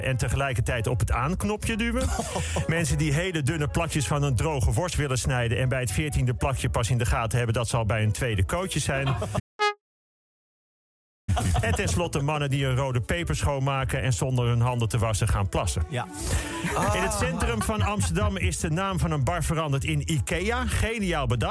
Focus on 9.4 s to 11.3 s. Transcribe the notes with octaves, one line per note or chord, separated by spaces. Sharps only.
G#4